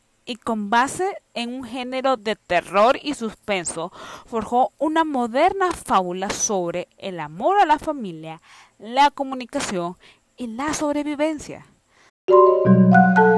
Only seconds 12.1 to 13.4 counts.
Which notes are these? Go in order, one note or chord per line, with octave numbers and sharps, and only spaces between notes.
F#4 G4 D5 B5 C6
C#5 D#5
B2 F#3 G3
F5 F#5 F#6
A4 A5 F#6